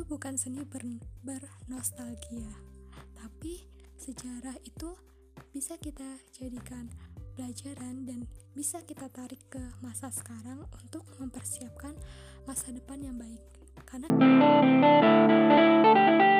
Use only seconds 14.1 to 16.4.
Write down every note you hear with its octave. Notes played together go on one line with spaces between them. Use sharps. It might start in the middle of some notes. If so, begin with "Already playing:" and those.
Already playing: C3 E3 A3
C4
D4
C4
D4
D3 A3 E4
E4
D4
E4
A4
G4
E4
G4